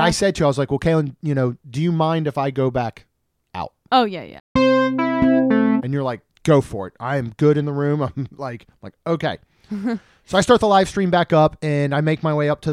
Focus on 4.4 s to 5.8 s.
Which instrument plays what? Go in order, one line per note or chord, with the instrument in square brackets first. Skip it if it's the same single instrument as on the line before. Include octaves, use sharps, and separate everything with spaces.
[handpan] C4 [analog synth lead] C5
[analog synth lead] E4
[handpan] C4
[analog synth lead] A3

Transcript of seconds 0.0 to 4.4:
I said to you, I was like, "Well, Kaylin, you know, do you mind if I go back out?" Oh yeah yeah.